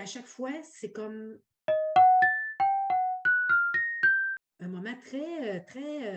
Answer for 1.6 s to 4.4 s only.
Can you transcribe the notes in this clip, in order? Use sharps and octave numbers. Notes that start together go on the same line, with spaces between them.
D#5
F#5
A6
G5
F#5
F#6
F6
A#6
G6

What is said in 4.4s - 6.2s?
un moment très, euh, très